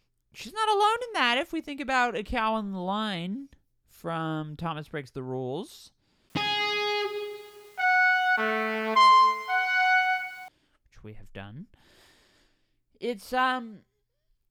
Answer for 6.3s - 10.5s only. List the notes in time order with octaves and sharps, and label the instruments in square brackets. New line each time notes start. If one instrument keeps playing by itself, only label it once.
[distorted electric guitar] G#4
[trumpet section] F#5
A3
C6
F#5